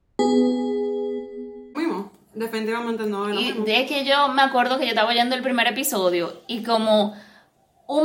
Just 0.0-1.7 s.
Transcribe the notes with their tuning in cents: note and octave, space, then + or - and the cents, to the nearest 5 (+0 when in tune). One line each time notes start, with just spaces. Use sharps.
B3 +15 G#4 -10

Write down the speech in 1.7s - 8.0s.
mismo. Definitivamente no es lo Y mismo. de que yo me acuerdo que yo estaba oyendo el primer episodio y como un